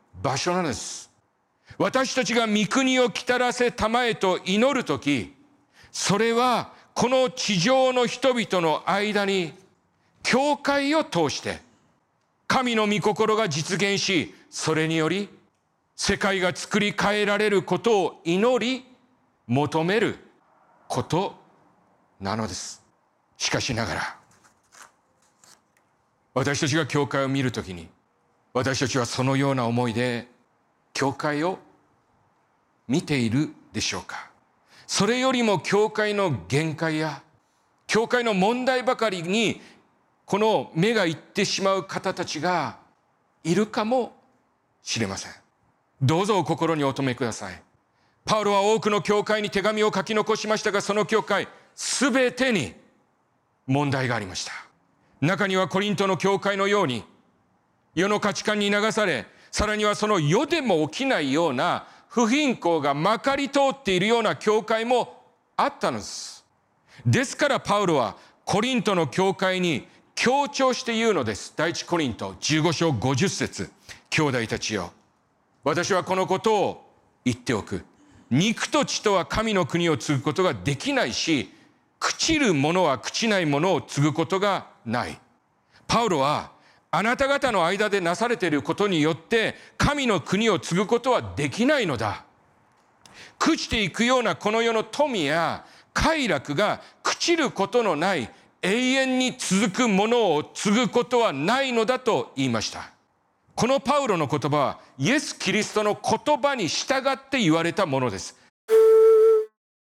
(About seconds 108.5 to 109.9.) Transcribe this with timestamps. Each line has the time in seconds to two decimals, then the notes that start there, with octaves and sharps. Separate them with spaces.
108.70 A4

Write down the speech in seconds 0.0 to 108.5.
場所なんです。私たちが御国を来たらせたまえと祈るとき、それはこの地上の人々の間に教会を通して神の御心が実現し、それにより世界が作り変えられることを祈り求めることなのです。しかしながら、私たちが教会を見るときに、私たちはそのような思いで、教会を見ているでしょうか？それよりも教会の限界や、教会の問題ばかりに、この目がいってしまう方たちがいるかもしれません。どうぞお心にお留めください。パウロは多くの教会に手紙を書き残しましたが、その教会、すべてに問題がありました。中にはコリントの教会のように、世の価値観に流され、さらにはその世でも起きないような不貧困がまかり通っているような教会もあったのです。ですからパウロはコリントの教会に強調して言うのです。第一コリント15章50節 兄弟たちよ。私はこのことを言っておく。肉と血とは神の国を継ぐことができないし、朽ちるものは朽ちないものを継ぐことがない。パウロは、あなた方の間でなされていることによって、神の国を継ぐことはできないのだ。朽ちていくようなこの世の富や快楽が朽ちることのない永遠に続くものを継ぐことはないのだと言いました。このパウロの言葉はイエス・キリストの言葉に従って言われたものです。